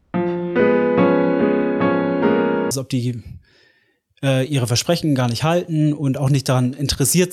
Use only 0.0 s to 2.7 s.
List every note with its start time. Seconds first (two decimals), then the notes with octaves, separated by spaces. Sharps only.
0.14 F3
0.56 G#3 B3 B4
0.97 F3 C#4 C#5
1.39 G#3 B3
1.80 F3 C#4 C#5
2.22 G#3 A#3 B3 A#4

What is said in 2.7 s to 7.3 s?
als ob die äh, ihre Versprechen gar nicht halten und auch nicht daran interessiert